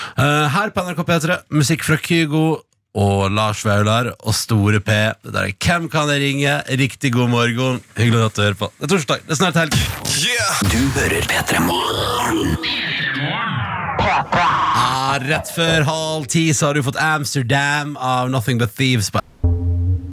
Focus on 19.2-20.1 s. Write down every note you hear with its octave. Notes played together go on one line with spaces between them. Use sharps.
F2
F#2